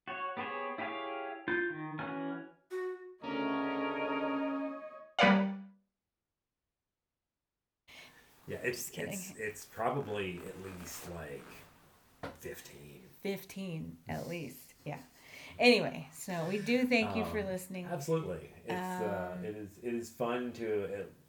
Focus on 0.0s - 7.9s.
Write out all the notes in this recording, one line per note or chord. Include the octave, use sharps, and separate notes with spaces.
F#4 C#5
B3 G4 G#4 C5 C#5
E4 G4 G#4 C#5 F5
F4 G6
D#3
E3 C#4 F#4 G#5 F6
F#4
D2 C#3 C#4 A#4 C#5 D#5
G3 A#3 B4 C#5 D5 F5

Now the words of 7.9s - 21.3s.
Yeah, it's it's it's probably at least like fifteen. 15 at least. Yeah. Anyway, so we do thank you for Um, listening. Absolutely, it's uh, Um, it is it is fun to at